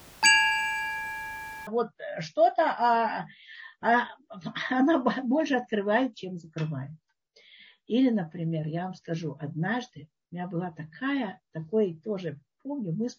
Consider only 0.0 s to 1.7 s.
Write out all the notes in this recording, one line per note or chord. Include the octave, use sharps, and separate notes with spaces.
A5 G#6 D7 F7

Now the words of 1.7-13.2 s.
вот что-то, а, а она больше открывает, чем закрывает. Или, например, я вам скажу, однажды у меня была такая, такой тоже помню, мы с